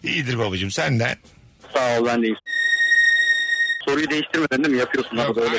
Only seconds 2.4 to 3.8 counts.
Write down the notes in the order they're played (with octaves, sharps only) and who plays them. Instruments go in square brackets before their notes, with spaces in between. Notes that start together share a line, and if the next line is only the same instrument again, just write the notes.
[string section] A#6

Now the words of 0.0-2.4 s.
İyidir babacığım senden. Sağ ol ben de iyi.